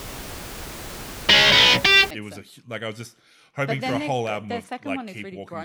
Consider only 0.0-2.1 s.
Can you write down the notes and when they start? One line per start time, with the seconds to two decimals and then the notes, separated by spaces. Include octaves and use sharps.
1.30 G#3 C#4
1.52 B1 B3
1.86 G4